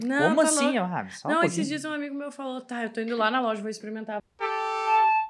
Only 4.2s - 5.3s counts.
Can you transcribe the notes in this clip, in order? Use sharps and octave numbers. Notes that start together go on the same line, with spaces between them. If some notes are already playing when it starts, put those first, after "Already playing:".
G4 A4
A5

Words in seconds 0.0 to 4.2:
Não, Como tá assim? Eu, ah, só um não, pouquinho. esses dias um amigo meu falou, tá, eu tô indo lá na loja, vou experimentar,